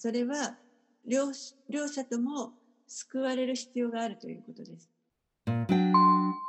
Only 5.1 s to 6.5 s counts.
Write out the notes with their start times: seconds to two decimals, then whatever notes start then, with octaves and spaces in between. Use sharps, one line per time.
5.47 A#2
5.69 F#3 D4 G5
5.94 C6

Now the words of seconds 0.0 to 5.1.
それは両両者とも救われる必要があるということです。